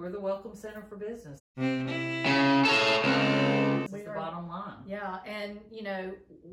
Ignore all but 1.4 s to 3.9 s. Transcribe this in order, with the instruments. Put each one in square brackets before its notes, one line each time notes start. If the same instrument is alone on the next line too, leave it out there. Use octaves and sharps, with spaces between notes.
[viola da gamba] C3 C4
E4
[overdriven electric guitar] C#3
[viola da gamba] G#4 [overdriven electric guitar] A4 C#5
[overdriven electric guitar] C#2 [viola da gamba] C4 A4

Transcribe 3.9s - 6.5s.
Is the bottom line. Yeah, and you know,